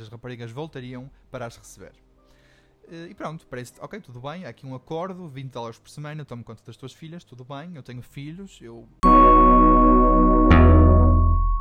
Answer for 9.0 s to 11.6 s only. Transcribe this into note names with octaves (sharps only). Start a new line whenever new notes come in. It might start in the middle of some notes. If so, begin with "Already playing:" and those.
D#1 F#3 B3 D#4 C#6
E2